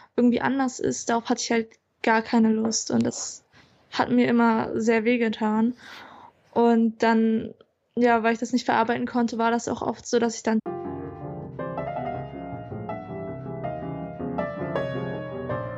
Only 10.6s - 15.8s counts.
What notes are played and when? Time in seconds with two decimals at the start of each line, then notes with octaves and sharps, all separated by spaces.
10.66 F#1 F4 G4
10.84 F#2 D#3
11.03 D2
11.21 D3 F3 G#3
11.40 C2
11.59 C3 E3 C5 D5
11.77 C#2 D5 E5
11.86 D#5 F5
11.96 B2 E5 F#5
12.00 G3
12.05 D#5 F5
12.14 C#2
12.33 C#3 F3
12.52 A#1
12.71 A2 F3 G#3
12.89 G1 E5 F#5
13.08 G2 E3 G3
13.27 C2
13.45 C3 E3 G#3
13.64 D#2 D#5 F5
13.82 C#3 E3 G3
14.01 F#1
14.19 E2 C#3 F3 G#3
14.38 F#1 D5 E5
14.56 F#2 D3 F3
14.75 C2 C#5 D#5
14.94 C3 F3 G#3
15.12 F1
15.32 E2 B2 G3
15.49 A#1 C5 D5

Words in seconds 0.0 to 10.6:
irgendwie anders ist. Darauf hatte ich halt gar keine Lust und das hat mir immer sehr wehgetan. Und dann, ja, weil ich das nicht verarbeiten konnte, war das auch oft so, dass ich dann